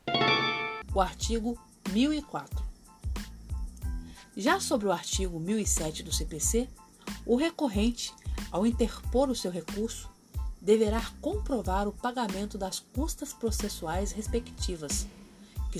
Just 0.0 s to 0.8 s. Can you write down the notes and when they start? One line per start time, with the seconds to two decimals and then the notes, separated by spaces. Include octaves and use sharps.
0.08 F5
0.14 C#6
0.21 A4
0.28 D6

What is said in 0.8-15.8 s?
o artigo 1004. Já sobre o artigo 1007 do CPC, o recorrente, ao interpor o seu recurso, deverá comprovar o pagamento das custas processuais respectivas, que